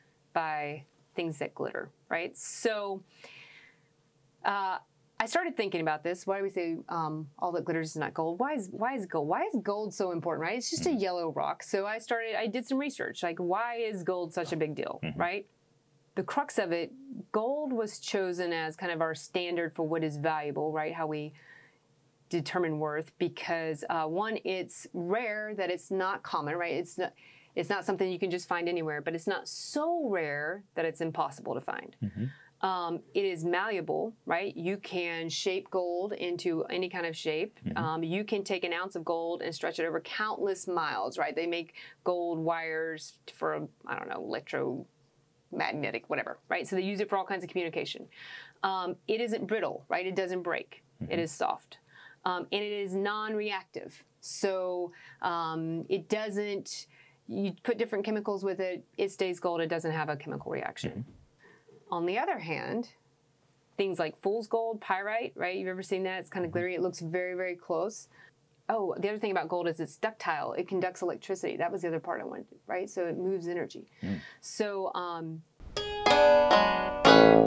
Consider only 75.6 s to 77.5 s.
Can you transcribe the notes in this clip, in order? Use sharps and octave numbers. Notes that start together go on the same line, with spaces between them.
G#4
B3 D4 G#4
F#3 G#3
A1 D#3 C#4 G#4 B4